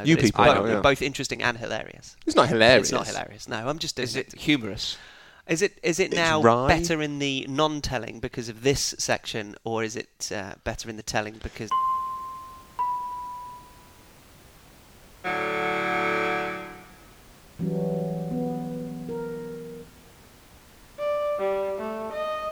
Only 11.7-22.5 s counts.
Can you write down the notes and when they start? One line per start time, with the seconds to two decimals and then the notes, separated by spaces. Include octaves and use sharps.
11.71 C6
12.79 B5
15.25 A2 D3 F#3
17.59 E3 F#3 G3 C#4
18.31 B3
19.09 A#4
20.98 D5
21.38 G3
21.79 A3
22.12 D#5